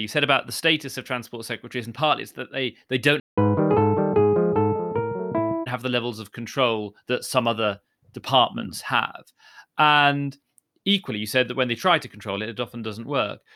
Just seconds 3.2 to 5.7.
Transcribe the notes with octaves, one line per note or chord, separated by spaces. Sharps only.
G#2 B4
D#3 G3
G#4
G#2 A4
D#3 G3
G#2 G#4
F3 G#3
G#2 A4
F3 G#3
A2 A#4
F#3 A3
A2 E4